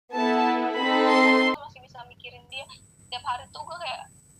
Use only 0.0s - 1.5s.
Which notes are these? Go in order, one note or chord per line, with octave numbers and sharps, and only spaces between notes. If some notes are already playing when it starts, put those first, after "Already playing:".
B3 E4 A4 A5
C4 D#4 A4 B5
C6